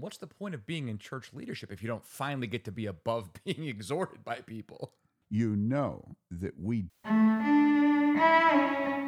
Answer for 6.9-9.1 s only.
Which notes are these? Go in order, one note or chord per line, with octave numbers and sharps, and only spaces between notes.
A3
D4
E4
C#4